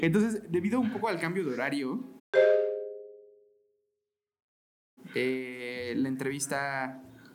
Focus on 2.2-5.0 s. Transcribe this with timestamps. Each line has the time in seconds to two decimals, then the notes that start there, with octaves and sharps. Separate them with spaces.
2.34 G4 G#4 C5 D#5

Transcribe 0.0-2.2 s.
Entonces, debido un poco al cambio de horario,